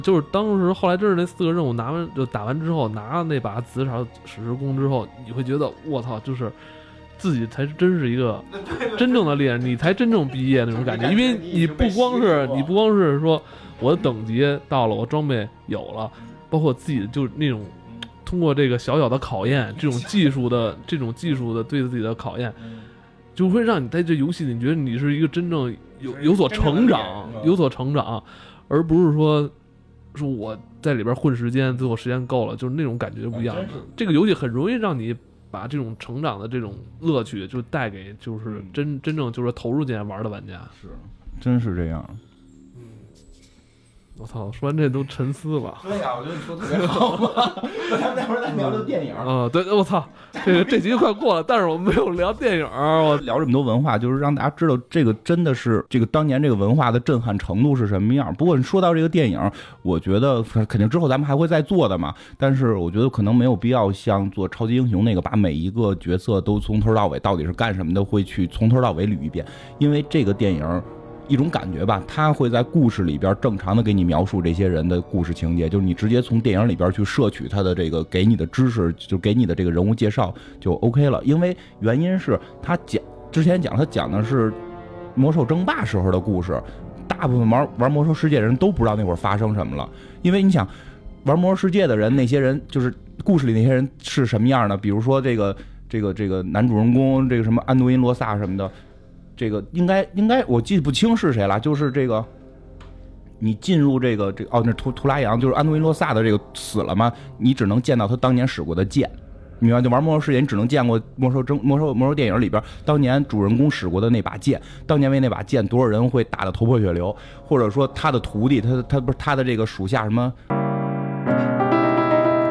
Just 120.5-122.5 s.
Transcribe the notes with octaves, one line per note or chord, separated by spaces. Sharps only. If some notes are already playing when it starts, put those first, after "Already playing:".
Already playing: C#3 G3 A#3 C#4 E4
B2 G#3 C#4
G4
E4
D#4
E4
D#4
D#4
E4